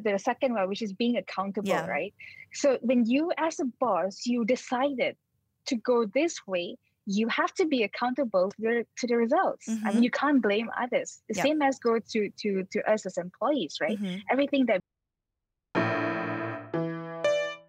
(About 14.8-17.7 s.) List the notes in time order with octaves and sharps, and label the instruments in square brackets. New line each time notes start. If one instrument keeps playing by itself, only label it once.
[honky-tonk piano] A#1 A2
E3
[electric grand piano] D5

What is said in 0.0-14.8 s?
the second one which is being accountable yeah. right so when you as a boss you decided to go this way you have to be accountable to the, to the results mm-hmm. i mean mm-hmm. you can't blame others the same as go to to to us as employees right mm-hmm. everything that